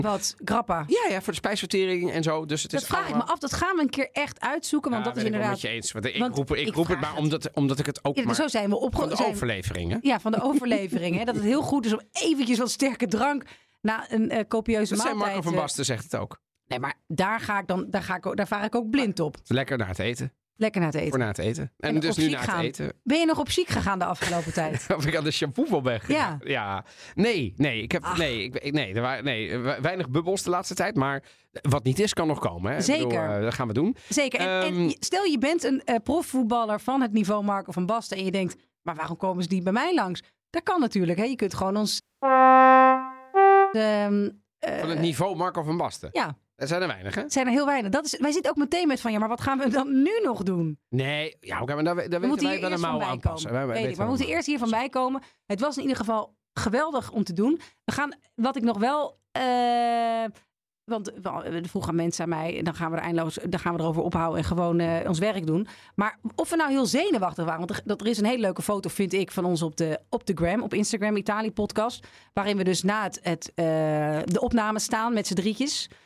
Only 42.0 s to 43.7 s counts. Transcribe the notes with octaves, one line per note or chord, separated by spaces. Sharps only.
C4
G4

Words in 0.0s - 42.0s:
Wat? Grappa. Ja, ja, voor de spijsvertering en zo. Dus het dat is vraag ik me af. Dat gaan we een keer echt uitzoeken. Want Ja, dat is ben ik wel inderdaad... met je eens. Want ik Want roep, ik ik roep het maar het. omdat, omdat ik het ook Ja, maar... zo zijn we Van opge... de zijn- overlevering, hè? Ja, van de overlevering. hè? Dat het heel goed is om eventjes wat sterke drank na een eh, copieuze Dat zijn maaltijd... Marco van eh, Basten zegt het ook. Nee, maar daar ga ik dan, daar ga ik, daar vaar ik ook blind op. Lekker na het eten. Lekker naar het Voor eten. na het eten. En, En dus nu na het eten. Ben je nog op ziek gegaan de afgelopen tijd? Of ik aan de shampoo ben gegaan. Ja. ja. Nee, nee. Ik heb, Ach. nee, ik, nee, er waren, nee, we- weinig bubbels de laatste tijd. Maar wat niet is, kan nog komen. Hè? Zeker. bedoel, eh, dat gaan we doen. Zeker. En, en Ehm, stel je bent een eh, profvoetballer van het niveau Marco van Basten en je denkt, maar waarom komen ze niet bij mij langs? Dat kan natuurlijk. Hè? Je kunt gewoon ons...